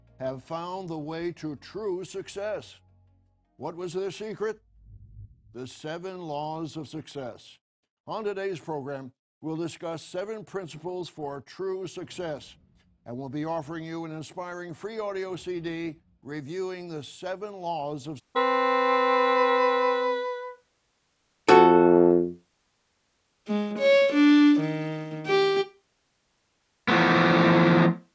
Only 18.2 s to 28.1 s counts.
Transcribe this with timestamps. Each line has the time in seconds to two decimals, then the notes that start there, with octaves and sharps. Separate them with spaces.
18.36 C4 B4
21.49 F2 F#4 A4
23.48 G#3
23.79 C#5
24.13 D4
24.60 D#3
25.26 G4
26.88 E3 F3 A3 B3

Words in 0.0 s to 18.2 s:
have found the way to true success. What was their secret? The seven laws of success. On today's program, we'll discuss seven principles for true success, and we'll be offering you an inspiring free audio CD reviewing the seven laws of